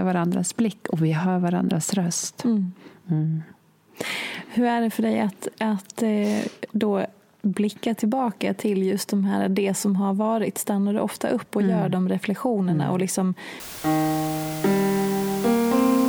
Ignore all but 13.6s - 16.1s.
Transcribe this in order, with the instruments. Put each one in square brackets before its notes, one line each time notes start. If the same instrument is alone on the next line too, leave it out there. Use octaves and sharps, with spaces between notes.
[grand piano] D#3
G3
A#3
C4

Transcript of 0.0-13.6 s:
varandras blick och vi hör varandras röst. Mm. Hur är det för dig att, att eh, då blicka tillbaka till just de här, det som har varit? Stannar du ofta upp och gör de reflektionerna och liksom